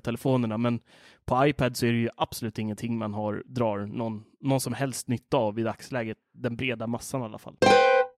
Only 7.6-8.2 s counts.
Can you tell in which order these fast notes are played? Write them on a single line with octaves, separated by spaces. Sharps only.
C5 G5 B4